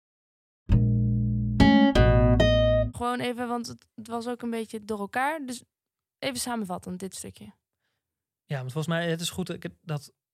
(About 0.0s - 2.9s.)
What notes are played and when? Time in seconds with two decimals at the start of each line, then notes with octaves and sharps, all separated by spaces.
0.69 A#1 G#3
1.60 G#3 A3 C#4
1.95 A1 B2
2.40 D#5